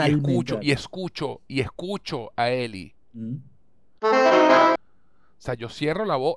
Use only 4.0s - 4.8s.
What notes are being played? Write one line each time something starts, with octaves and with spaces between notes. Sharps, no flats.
A3
C4
E4
F#3 C4 D#4
G#3 C4 E4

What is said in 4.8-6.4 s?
O sea, yo cierro la